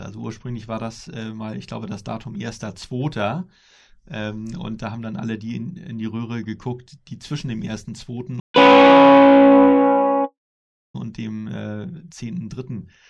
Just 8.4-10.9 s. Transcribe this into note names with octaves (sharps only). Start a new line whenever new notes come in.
C#4 B4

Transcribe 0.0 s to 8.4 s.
Also ursprünglich war das äh, mal, ich glaube, das Datum 1.2. Ähm, und da haben dann alle die in, in, die Röhre geguckt, die zwischen dem 1.2.